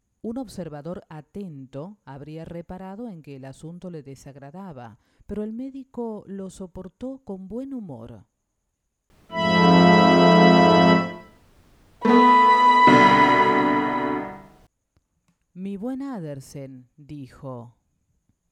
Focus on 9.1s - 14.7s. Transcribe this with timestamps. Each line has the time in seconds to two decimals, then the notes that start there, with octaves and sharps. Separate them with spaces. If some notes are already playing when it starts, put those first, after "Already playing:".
9.32 F2 G#2 F3 A3 E5 B5
12.05 A3 B3 B5
12.87 C2 B2 D3